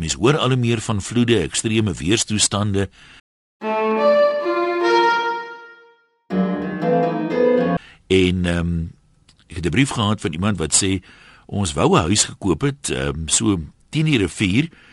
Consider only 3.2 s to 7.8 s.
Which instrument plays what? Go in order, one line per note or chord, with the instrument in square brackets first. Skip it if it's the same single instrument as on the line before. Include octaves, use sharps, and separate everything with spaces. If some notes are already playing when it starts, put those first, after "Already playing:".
[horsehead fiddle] A3
D5
F4
A#4
[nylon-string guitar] D#2 F#3 G#3 D4
D#3
E3 A3 C4 F5
D#4 E4
B3 G#4 A4 C5
F3 C#4